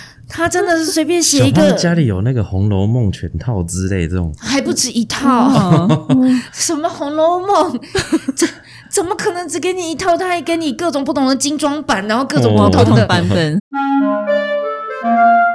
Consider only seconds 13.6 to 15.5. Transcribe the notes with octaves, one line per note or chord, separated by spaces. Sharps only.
C#4
G#3
D5
A4
C5
A#3
F5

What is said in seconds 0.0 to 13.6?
他真的是随便写一个。家里有那个《红楼梦》全套之类这种，还不止一套。什么《红楼梦》？这。怎么可能只给你一套？他还给你各种不同的精装版，然后各种不同的 版本。